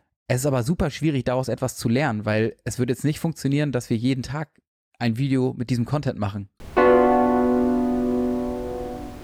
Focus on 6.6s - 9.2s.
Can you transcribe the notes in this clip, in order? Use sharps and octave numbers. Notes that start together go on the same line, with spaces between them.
B3 D4 F4 F#4